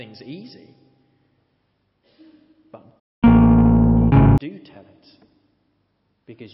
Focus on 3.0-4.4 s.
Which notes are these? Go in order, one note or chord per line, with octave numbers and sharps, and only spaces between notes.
A1 A#3
G#1 A2 C#3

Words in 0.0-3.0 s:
things easy. But